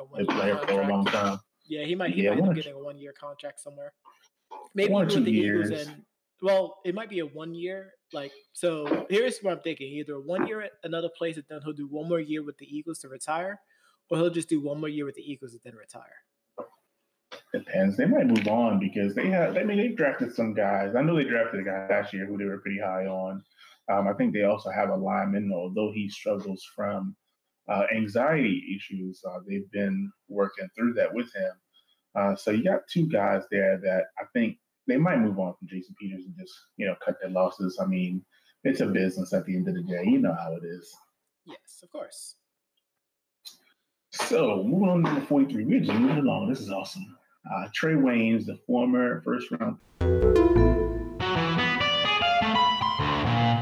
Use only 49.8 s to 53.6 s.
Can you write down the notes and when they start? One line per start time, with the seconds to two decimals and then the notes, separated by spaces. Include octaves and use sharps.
50.01 F2 F#4 B4
50.22 B1 A4
50.36 E4 F4
50.56 A1 B3 A4 E5
51.21 F#3
51.36 E3
51.59 B3
51.81 D5
52.05 G#4
52.22 F5
52.42 A3
52.56 B5
52.82 C6
52.99 D2
53.26 A#2